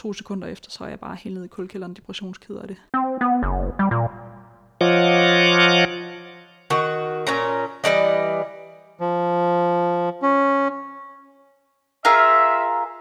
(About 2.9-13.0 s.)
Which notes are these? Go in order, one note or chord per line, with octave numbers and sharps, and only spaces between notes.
C4
B3
F#1
G3
A#2
F3 F4 C#5 D#5 F#5 D6
D#3 F#4
A#2 C#4 A#5
E3 G3 D5 D#5
F3
C#4
F4 G#4 A#4 E5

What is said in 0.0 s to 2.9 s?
to sekunder efter, så er jeg bare helt nede i kulkælderen depressionsked af det.